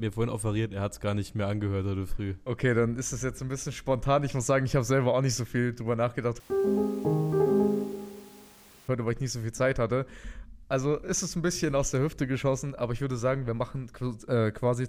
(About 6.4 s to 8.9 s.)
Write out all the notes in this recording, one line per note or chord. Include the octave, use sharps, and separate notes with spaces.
G4
G#3 C4
G#4
D#3 G#4
G4
G#4
G#3 C4 G4
G#4